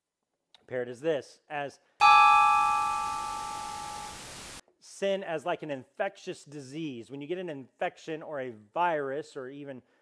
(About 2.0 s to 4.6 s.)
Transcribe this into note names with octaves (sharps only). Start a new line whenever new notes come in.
G#5 A5 D6 E6